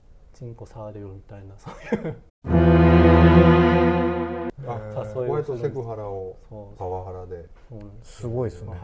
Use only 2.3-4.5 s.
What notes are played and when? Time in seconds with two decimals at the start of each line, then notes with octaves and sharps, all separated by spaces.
2.47 E2 E3 F3 B3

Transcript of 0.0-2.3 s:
チンコ触れるみたいな。そういう。